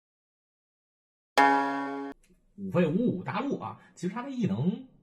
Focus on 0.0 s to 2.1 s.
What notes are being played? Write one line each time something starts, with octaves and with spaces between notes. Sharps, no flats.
C#3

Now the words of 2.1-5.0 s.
五费五五大陆啊。其实它的异能